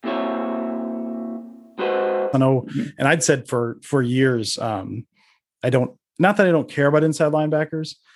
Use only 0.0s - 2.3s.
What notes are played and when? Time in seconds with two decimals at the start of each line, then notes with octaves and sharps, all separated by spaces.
0.04 A#2 C4 E4 F#4 C#5
1.79 G#3 F#4 B4 C5 D#5 F#5